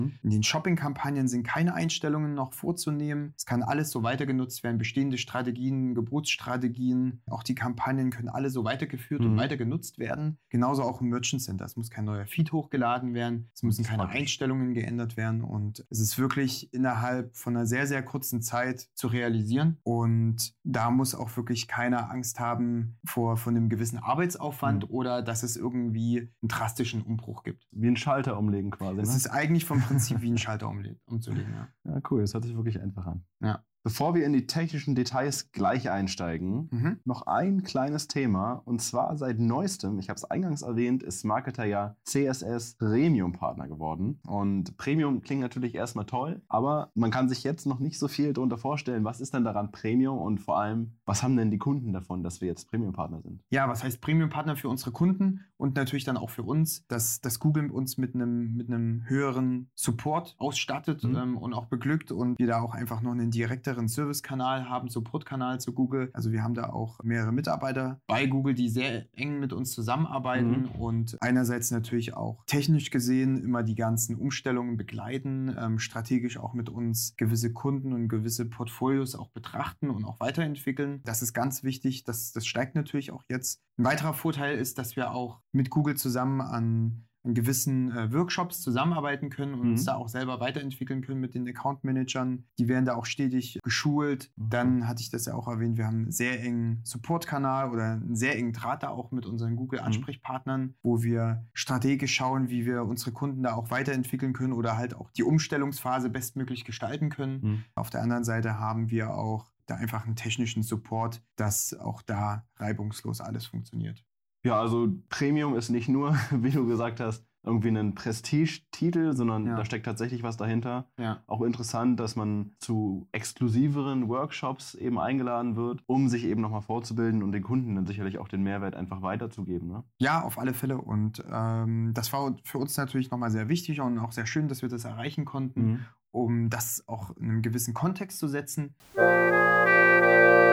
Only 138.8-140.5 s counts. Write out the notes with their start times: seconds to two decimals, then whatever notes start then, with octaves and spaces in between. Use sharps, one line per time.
138.97 A#2 F3 G4
139.31 G#4
139.66 G4
140.01 G4